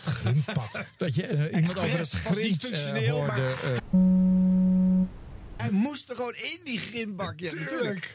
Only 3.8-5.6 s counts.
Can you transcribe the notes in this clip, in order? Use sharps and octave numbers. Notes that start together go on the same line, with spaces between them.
F#3